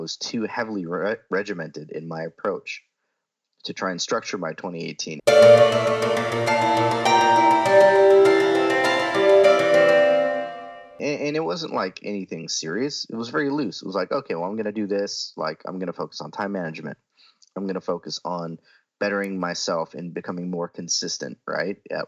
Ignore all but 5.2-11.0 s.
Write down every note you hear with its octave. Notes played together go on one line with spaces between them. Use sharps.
A3 D5 F5
A#2
A3
E4
A3
A#2
A#2
A#2
A#2 F5 A5
E4
A#2
A#2
A#2 G5 A#5
A#2
E4
E4
G3
G3
E4
E4
E3 F5 A5
E4
C4
C4
E4 F5 A5
E4
G3
E4
C4 D5 F5
E3
C4
C4